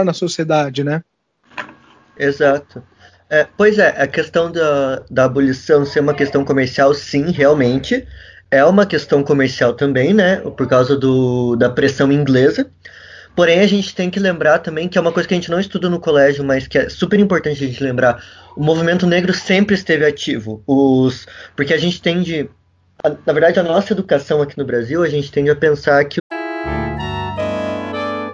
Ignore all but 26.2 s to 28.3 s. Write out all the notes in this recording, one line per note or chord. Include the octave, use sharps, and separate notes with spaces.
E4 F4 G#4
D2 A#2 G3 G4 A4
G2 F#4 E5 A5 A#5
A3 B3 C#4 D4 E4 F4 D#5
G#4 A4 D5